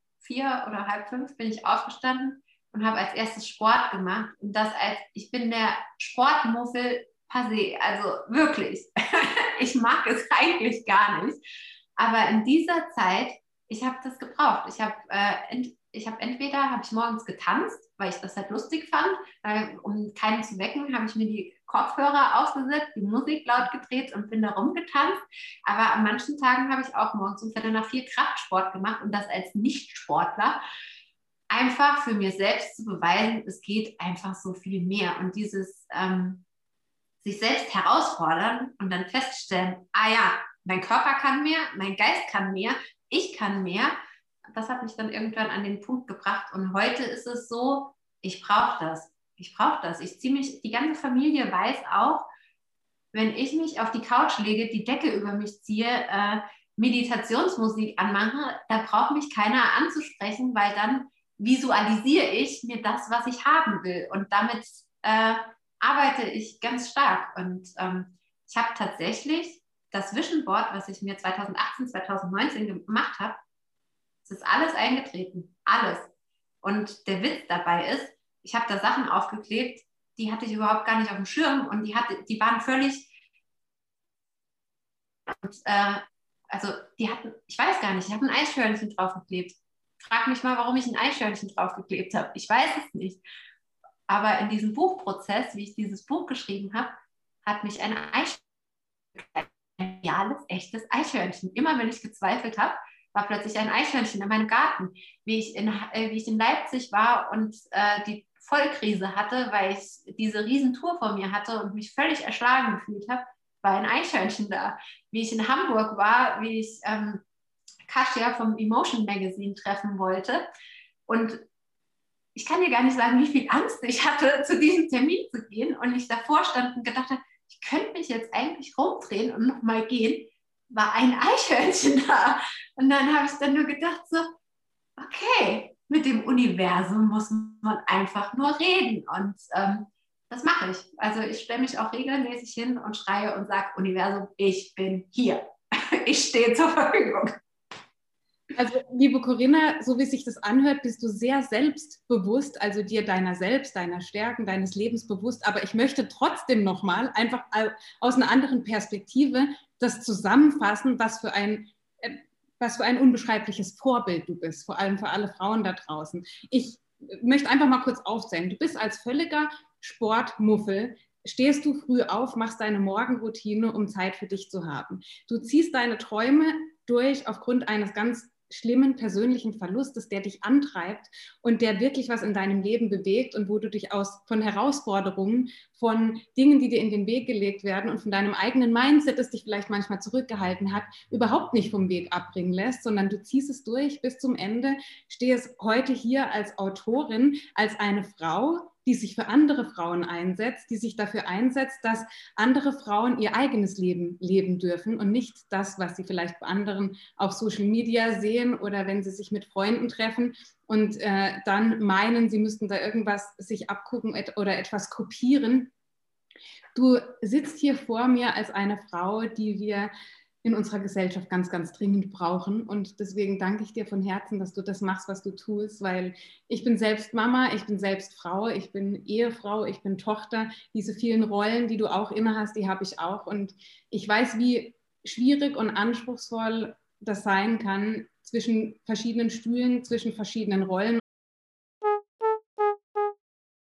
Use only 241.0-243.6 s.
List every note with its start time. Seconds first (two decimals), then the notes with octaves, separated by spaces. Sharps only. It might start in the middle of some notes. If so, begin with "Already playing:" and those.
241.84 G#4
242.22 A4
242.59 G#4
242.96 G#4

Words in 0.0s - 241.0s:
vier oder halb fünf bin ich aufgestanden und habe als erstes Sport gemacht. Und das als, ich bin der Sportmuffel passé, also wirklich. ich mag es eigentlich gar nicht. Aber in dieser Zeit, ich habe das gebraucht. Ich habe äh, ent, ich habe entweder habe ich morgens getanzt, weil ich das halt lustig fand, weil, um keinen zu wecken, habe ich mir die Kopfhörer aufgesetzt, die Musik laut gedreht und bin da rumgetanzt. Aber an manchen Tagen habe ich auch morgens um Viertel nach vier Kraftsport gemacht und das als Nichtsportler einfach für mir selbst zu beweisen, es geht einfach so viel mehr. Und dieses ähm, sich selbst herausfordern und dann feststellen, ah ja, mein Körper kann mehr, mein Geist kann mehr, ich kann mehr. Das hat mich dann irgendwann an den Punkt gebracht. Und heute ist es so, ich brauche das. Ich brauche das. Ich ziehe mich, die ganze Familie weiß auch, wenn ich mich auf die Couch lege, die Decke über mich ziehe, äh, Meditationsmusik anmache, da braucht mich keiner anzusprechen, weil dann visualisiere ich mir das, was ich haben will. Und damit äh, arbeite ich ganz stark. Und ähm, ich habe tatsächlich das Vision Board, was ich mir 2018, 2019 gemacht habe, es ist alles eingetreten. Alles. Und der Witz dabei ist, ich habe da Sachen aufgeklebt, die hatte ich überhaupt gar nicht auf dem Schirm und die, hatte, die waren völlig. Und, äh, also, die hatten, ich weiß gar nicht, ich habe ein Eichhörnchen draufgeklebt frag mich mal, warum ich ein Eichhörnchen draufgeklebt habe. Ich weiß es nicht. Aber in diesem Buchprozess, wie ich dieses Buch geschrieben habe, hat mich ein Eichhörnchen, ein reales, echtes Eichhörnchen. Immer wenn ich gezweifelt habe, war plötzlich ein Eichhörnchen in meinem Garten. Wie ich in, äh, wie ich in Leipzig war und äh, die Vollkrise hatte, weil ich diese Riesentour vor mir hatte und mich völlig erschlagen gefühlt habe, war ein Eichhörnchen da. Wie ich in Hamburg war, wie ich ähm, Kasia vom Emotion Magazine treffen wollte. Und ich kann dir gar nicht sagen, wie viel Angst ich hatte, zu diesem Termin zu gehen. Und ich davor stand und gedacht habe, ich könnte mich jetzt eigentlich rumdrehen und nochmal gehen, war ein Eichhörnchen da. Und dann habe ich dann nur gedacht, so, okay, mit dem Universum muss man einfach nur reden. Und ähm, das mache ich. Also ich stelle mich auch regelmäßig hin und schreie und sage, Universum, ich bin hier. ich stehe zur Verfügung. Also, liebe Corinna, so wie sich das anhört, bist du sehr selbstbewusst, also dir deiner selbst, deiner Stärken, deines Lebens bewusst. Aber ich möchte trotzdem nochmal einfach aus einer anderen Perspektive das zusammenfassen, was für ein, äh, was für ein unbeschreibliches Vorbild du bist, vor allem für alle Frauen da draußen. Ich möchte einfach mal kurz aufzählen. Du bist als völliger Sportmuffel stehst du früh auf, machst deine Morgenroutine, um Zeit für dich zu haben. Du ziehst deine Träume durch aufgrund eines ganz schlimmen persönlichen Verlustes, der dich antreibt und der wirklich was in deinem Leben bewegt und wo du dich aus von Herausforderungen, von Dingen, die dir in den Weg gelegt werden und von deinem eigenen Mindset, das dich vielleicht manchmal zurückgehalten hat, überhaupt nicht vom Weg abbringen lässt, sondern du ziehst es durch bis zum Ende, stehst heute hier als Autorin, als eine Frau, die sich für andere Frauen einsetzt, die sich dafür einsetzt, dass andere Frauen ihr eigenes Leben leben dürfen und nicht das, was sie vielleicht bei anderen auf Social Media sehen oder wenn sie sich mit Freunden treffen und äh, dann meinen, sie müssten da irgendwas sich abgucken oder etwas kopieren. Du sitzt hier vor mir als eine Frau, die wir in unserer Gesellschaft ganz, ganz dringend brauchen. Und deswegen danke ich dir von Herzen, dass du das machst, was du tust, weil ich bin selbst Mama, ich bin selbst Frau, ich bin Ehefrau, ich bin Tochter. Diese vielen Rollen, die du auch inne hast, die habe ich auch. Und ich weiß, wie schwierig und anspruchsvoll das sein kann, zwischen verschiedenen Stühlen, zwischen verschiedenen Rollen